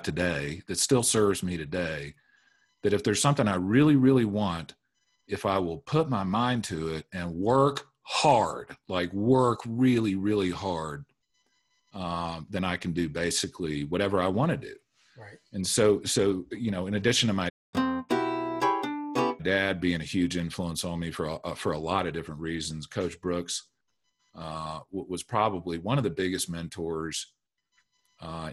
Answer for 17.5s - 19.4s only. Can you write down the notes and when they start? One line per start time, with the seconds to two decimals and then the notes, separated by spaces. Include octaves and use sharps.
17.75 F2 C4
18.10 B1 E4 F#4 G4
18.61 E4 G4 G#4 C#5 G5 B5
18.83 D4
19.15 B3 C#4 E4 F#4 G4 A4